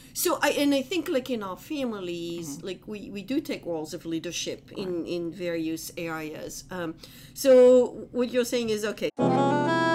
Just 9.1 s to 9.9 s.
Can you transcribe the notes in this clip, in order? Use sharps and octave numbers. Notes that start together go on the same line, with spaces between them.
C3 F3 G#3 B3 C#4
C4
C#4
D4
E4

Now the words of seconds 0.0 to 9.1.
So I and I think like in our families, Mm-hmm. like we, we do take roles of leadership in in various areas. Um, so what you're saying is okay.